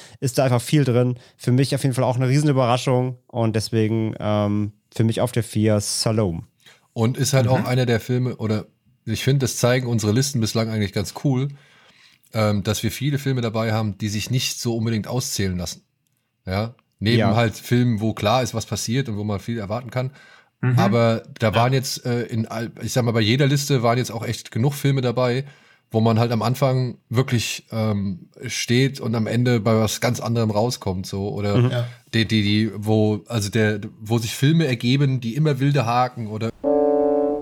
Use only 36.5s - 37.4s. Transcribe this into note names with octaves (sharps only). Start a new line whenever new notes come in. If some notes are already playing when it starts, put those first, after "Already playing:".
D3 C#4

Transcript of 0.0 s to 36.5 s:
ist da einfach viel drin. Für mich auf jeden Fall auch eine riesen Überraschung und deswegen ähm, für mich auf der vier Salome. Und ist halt mhm. auch einer der Filme, oder ich finde, das zeigen unsere Listen bislang eigentlich ganz cool ähm, dass wir viele Filme dabei haben, die sich nicht so unbedingt auszählen lassen. Ja, neben ja. halt Filmen, wo klar ist, was passiert und wo man viel erwarten kann. Mhm. Aber da waren jetzt äh, in, ich sag mal, bei jeder Liste waren jetzt auch echt genug Filme dabei, wo man halt am Anfang wirklich ähm, steht und am Ende bei was ganz anderem rauskommt, so oder mhm. die, die, die, wo also der, wo sich Filme ergeben, die immer wilde Haken oder